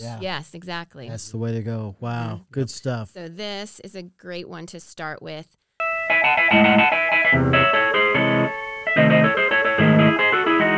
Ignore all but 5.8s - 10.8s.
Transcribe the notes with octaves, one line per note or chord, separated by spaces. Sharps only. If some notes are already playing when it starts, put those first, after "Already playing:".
Already playing: E5
E5 G#5
F#5 A5
E5 G#5
A2 G#3 F#5 A5
F#5 A5
F#5 A5
E5 G#5
E5 G#5
E5
E2 C3
C#5 E5
A4 C#5
G#4 C5
C3 E3 G#3 A4 C#5
E5
C3 D#3 A3 C5 D#5
C5 D#5
A4 C#5
G#4 C5
A4 C#5
A4 C#5
G#2 D#3 A3 G#4 C5
E4 G#4
G#4 C5
F#4 A4
E4 G#4
E3 G#3 D#4 F#4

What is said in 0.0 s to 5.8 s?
Yeah. Yes, exactly. That's the way to go. Wow. Good stuff. So this is a great one to start with.